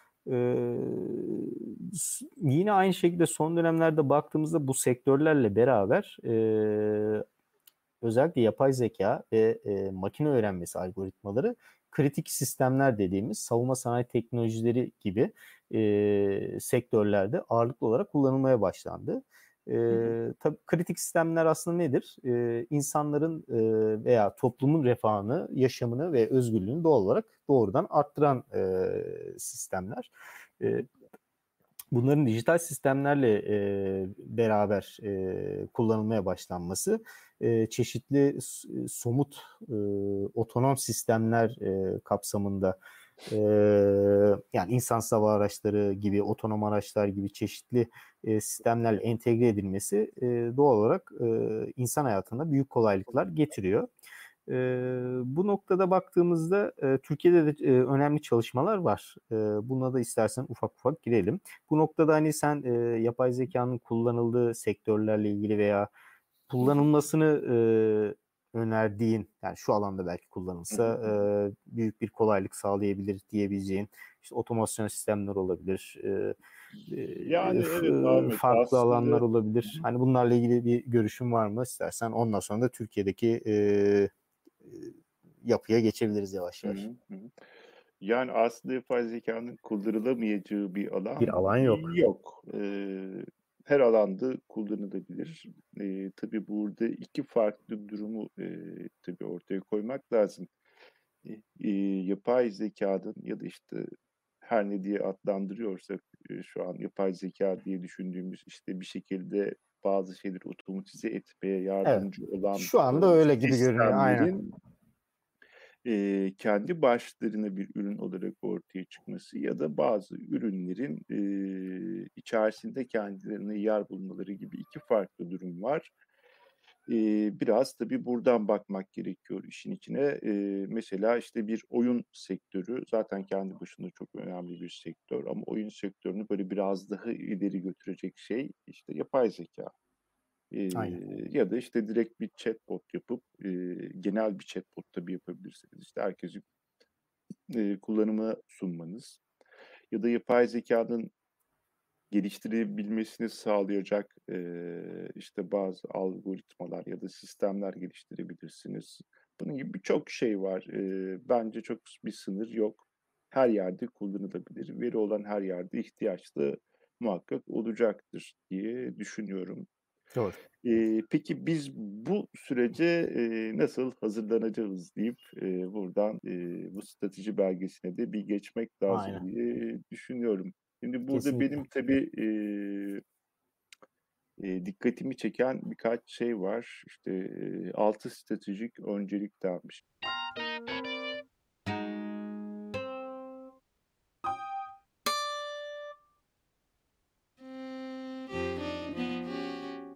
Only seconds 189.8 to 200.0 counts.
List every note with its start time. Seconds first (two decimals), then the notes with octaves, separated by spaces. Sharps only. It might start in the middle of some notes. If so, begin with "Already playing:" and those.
190.03 G5 A#5 C6 F6
190.37 A#3 D#5 A#5
190.68 C4 A#4 C#5 A5 B5
190.85 D5
191.66 G#3 D#4 F#4
192.74 C4
194.24 G5 D#6
195.06 D5
197.42 C4
198.30 F2 F3 G4
198.60 D4 D#4
198.93 F3 B3
199.25 C#4 F#4 G4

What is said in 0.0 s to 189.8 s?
Ee, yine aynı şekilde son dönemlerde baktığımızda bu sektörlerle beraber e, özellikle yapay zeka ve e, makine öğrenmesi algoritmaları kritik sistemler dediğimiz savunma sanayi teknolojileri gibi e, sektörlerde ağırlıklı olarak kullanılmaya başlandı. E, tabii kritik sistemler aslında nedir? E, insanların e, veya toplumun refahını, yaşamını ve özgürlüğünü doğal olarak doğrudan arttıran e, sistemler. E, bunların dijital sistemlerle e, beraber e, kullanılmaya başlanması e, çeşitli somut e, otonom sistemler e, kapsamında e, yani insan hava araçları gibi, otonom araçlar gibi çeşitli e, sistemlerle entegre edilmesi e, doğal olarak e, insan hayatında büyük kolaylıklar getiriyor. E, bu noktada baktığımızda e, Türkiye'de de e, önemli çalışmalar var. E, buna da istersen ufak ufak girelim. Bu noktada hani sen e, yapay zekanın kullanıldığı sektörlerle ilgili veya kullanılmasını e, önerdiğin yani şu alanda belki kullanılsa e, büyük bir kolaylık sağlayabilir diyebileceğin işte otomasyon sistemler olabilir. E, yani e, evet, abi, farklı aslında... alanlar olabilir. Hani bunlarla ilgili bir görüşün var mı? İstersen ondan sonra da Türkiye'deki e, yapıya geçebiliriz yavaş yavaş. Hı hı. Yani aslında yapay zekanın kullanılamayacağı bir alan bir alan yok. Yok. Ee, her alanda kullanılabilir. E, tabii burada iki farklı durumu e, tabii ortaya koymak lazım. E, e, yapay zekanın ya da işte her ne diye adlandırıyorsak e, şu an yapay zeka diye düşündüğümüz işte bir şekilde bazı şeyleri otomatize etmeye yardımcı evet. olan şu anda öyle gibi görünüyor aynen e, kendi başlarına bir ürün olarak ortaya çıkması ya da bazı ürünlerin e, içerisinde kendilerine yer bulmaları gibi iki farklı durum var. E, biraz tabii buradan bakmak gerekiyor işin içine. E, mesela işte bir oyun sektörü zaten kendi başında çok önemli bir sektör ama oyun sektörünü böyle biraz daha ileri götürecek şey işte yapay zeka. E, ya da işte direkt bir chatbot yapıp e, genel bir chatbot tabii yapabilirsiniz. İşte herkesi e, kullanıma sunmanız ya da yapay zekanın geliştirebilmesini sağlayacak e, işte bazı algoritmalar ya da sistemler geliştirebilirsiniz. Bunun gibi birçok şey var. E, bence çok bir sınır yok. Her yerde kullanılabilir. Veri olan her yerde ihtiyaçlı muhakkak olacaktır diye düşünüyorum. Doğru. Ee, peki biz bu sürece e, nasıl hazırlanacağız deyip e, buradan e, bu strateji belgesine de bir geçmek lazım Aynen. diye düşünüyorum. Şimdi burada Kesinlikle. benim tabii e, e, dikkatimi çeken birkaç şey var. İşte e, 6 stratejik öncelik denmiş.